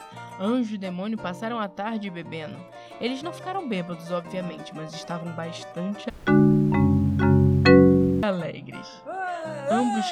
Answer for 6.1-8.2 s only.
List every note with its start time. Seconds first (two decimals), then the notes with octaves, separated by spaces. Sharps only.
6.27 D3 G#3 D4 F#4
6.72 F#2 C#3 G#3 C#4
7.19 F#2 C#3 G#3 C#4 F#4
7.65 F#3 C#4 F#4 B4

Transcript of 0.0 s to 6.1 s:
Anjo e demônio passaram a tarde bebendo. Eles não ficaram bêbados, obviamente, mas estavam bastante